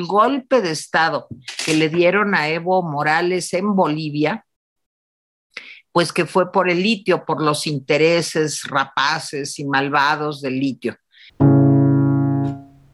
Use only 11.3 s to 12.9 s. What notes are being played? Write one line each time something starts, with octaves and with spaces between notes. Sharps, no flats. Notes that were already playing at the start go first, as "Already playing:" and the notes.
A2 C#3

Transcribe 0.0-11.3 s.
golpe de Estado que le dieron a Evo Morales en Bolivia, pues que fue por el litio, por los intereses rapaces y malvados del litio.